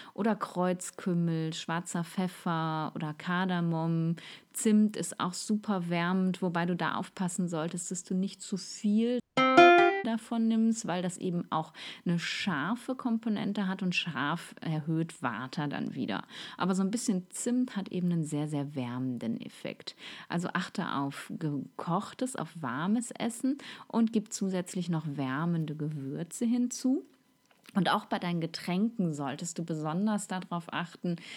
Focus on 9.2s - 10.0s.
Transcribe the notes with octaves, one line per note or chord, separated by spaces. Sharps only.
C4
F4
G4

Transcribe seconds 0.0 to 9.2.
oder Kreuzkümmel, schwarzer Pfeffer oder Kardamom, Zimt ist auch super wärmend, wobei du da aufpassen solltest, dass du nicht zu viel